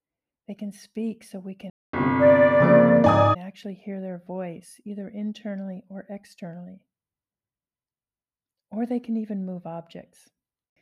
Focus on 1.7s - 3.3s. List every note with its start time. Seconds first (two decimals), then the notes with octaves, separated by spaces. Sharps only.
1.93 G1 C3
2.19 D5
2.60 C#3 F3 A#3
3.04 G#2 D#4 D5 G#5 D#6